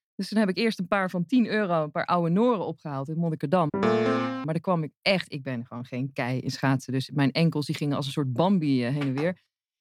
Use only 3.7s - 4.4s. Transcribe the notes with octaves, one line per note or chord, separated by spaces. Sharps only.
G3
A#2 A3
C4